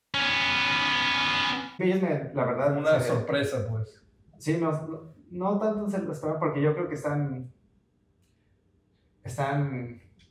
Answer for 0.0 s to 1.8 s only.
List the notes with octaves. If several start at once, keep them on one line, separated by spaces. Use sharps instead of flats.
B3 C#4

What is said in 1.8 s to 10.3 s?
ellos me, la verdad... Una sorpresa, pues. Sí, no, no tanto se lo porque yo creo que están, están